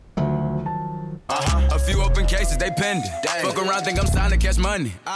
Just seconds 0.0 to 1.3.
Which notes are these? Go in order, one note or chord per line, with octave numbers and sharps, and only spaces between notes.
D2 D#3 F3 F#3
A5